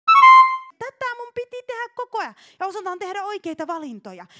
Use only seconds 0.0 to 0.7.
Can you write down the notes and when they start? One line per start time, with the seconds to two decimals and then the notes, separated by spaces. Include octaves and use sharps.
0.08 E6
0.15 C#6
0.22 C6